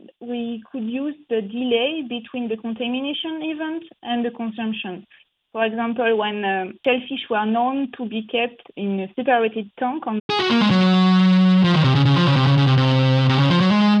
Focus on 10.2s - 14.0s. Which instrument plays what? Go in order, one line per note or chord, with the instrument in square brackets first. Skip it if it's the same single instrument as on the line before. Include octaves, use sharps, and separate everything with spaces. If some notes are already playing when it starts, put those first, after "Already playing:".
[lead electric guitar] G#4
F#4
A#3
G#3
F#3
F3
D#3
C3
C#3
C#3
F3
C#3
C3
C#3
C#3
C3
C3
C3
C#3
F3
F#3
G#3